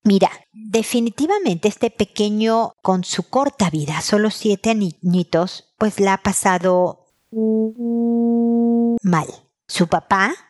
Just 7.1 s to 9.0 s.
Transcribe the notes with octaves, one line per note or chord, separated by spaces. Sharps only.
A3
A#3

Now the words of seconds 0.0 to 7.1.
Mira, definitivamente este pequeño, con su corta vida, solo siete añitos, pues la ha pasado